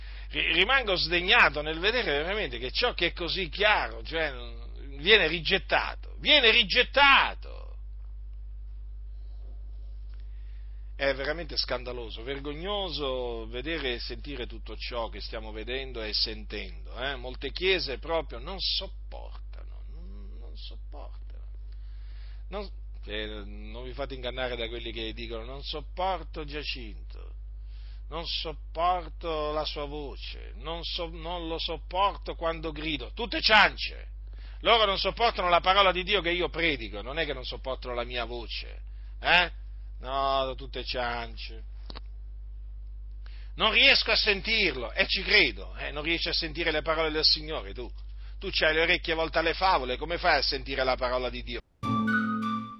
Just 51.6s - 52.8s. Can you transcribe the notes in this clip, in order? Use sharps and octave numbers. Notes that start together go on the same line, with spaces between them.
A2 A3 C4 D6
F#6
D#6
D6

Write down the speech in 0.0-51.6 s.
rimango sdegnato nel vedere veramente che ciò che è così chiaro, cioè, viene rigettato, viene rigettato. È veramente scandaloso, vergognoso vedere e sentire tutto ciò che stiamo vedendo e sentendo. Eh? Molte chiese proprio non sopportano, non, non sopportano. Non, eh, non vi fate ingannare da quelli che dicono non sopporto Giacinto, non sopporto la sua voce, non, so, non lo sopporto quando grido, tutte ciance. Loro non sopportano la parola di Dio che io predico, non è che non sopportano la mia voce, eh? No, tutte ciance. Non riesco a sentirlo, e ci credo, eh? non riesci a sentire le parole del Signore tu. Tu hai le orecchie volte alle favole, come fai a sentire la parola di Dio?